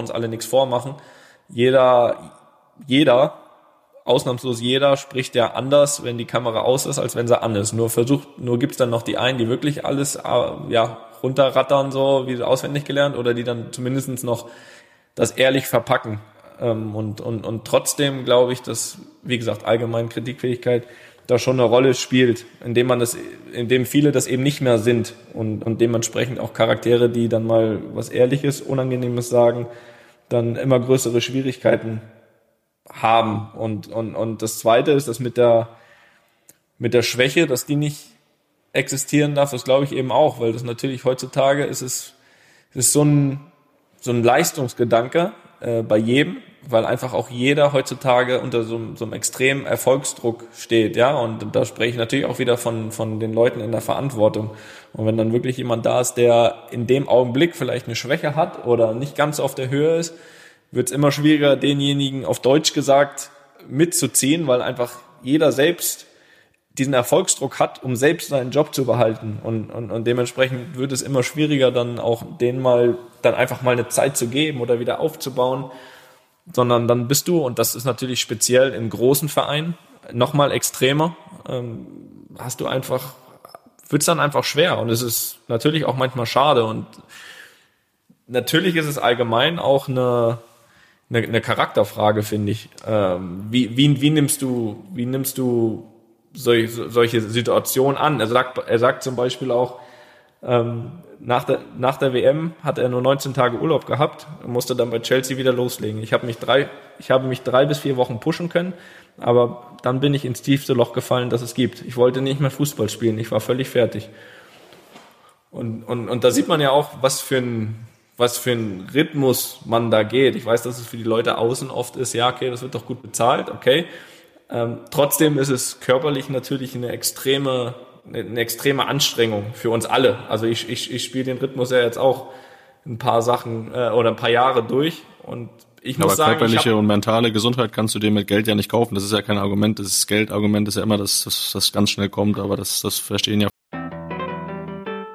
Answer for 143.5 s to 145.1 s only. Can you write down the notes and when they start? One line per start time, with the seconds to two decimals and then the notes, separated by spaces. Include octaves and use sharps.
143.73 E2 C4
143.91 E2
144.10 F#3 B4
144.19 C5
144.28 E2 B4
144.48 G3
144.68 G3
144.86 G3 A4